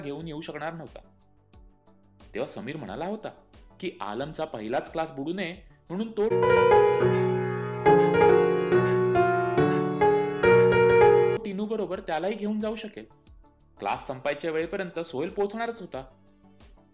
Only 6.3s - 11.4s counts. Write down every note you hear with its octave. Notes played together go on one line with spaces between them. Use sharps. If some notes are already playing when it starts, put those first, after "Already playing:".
Already playing: B2 F#3 A#4
B4
A#4
B4
G#4
B2 F#3
D3 F3 G#4
A#4
G#4
F#4
B2 F#3 F#4
F4
D3 F#3 F#4
G#4
F#3 A#4
B2
A#4
A#4
G#4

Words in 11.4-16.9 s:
टिनू बरोबर त्यालाही घेऊन जाऊ शकेल. क्लास संपायच्या वेळेपर्यंत सोहेल पोहोचणारच होता.